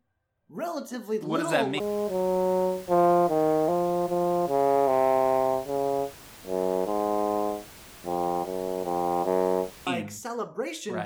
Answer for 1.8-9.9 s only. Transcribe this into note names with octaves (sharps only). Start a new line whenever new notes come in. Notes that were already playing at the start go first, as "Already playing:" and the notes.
Already playing: G#3
F#3
F3
D#3
F3
F3
C#3
C3
C#3
F#2
G#2
F2
F#2
F2
F#2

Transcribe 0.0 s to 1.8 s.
Relatively What does little that mean?